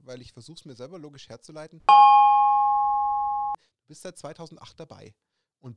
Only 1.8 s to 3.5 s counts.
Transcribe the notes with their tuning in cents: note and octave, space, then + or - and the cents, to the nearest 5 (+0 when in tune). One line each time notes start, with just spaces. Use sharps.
G#5 -10 C#6 -45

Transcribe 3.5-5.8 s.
Du bist seit 2008 dabei und